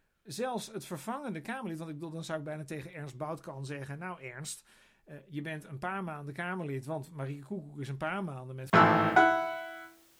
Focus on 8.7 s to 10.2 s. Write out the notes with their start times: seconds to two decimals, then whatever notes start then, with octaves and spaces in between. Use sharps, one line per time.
8.73 G#1 A2 E3 F3 E6 F#6
9.16 E4 F#5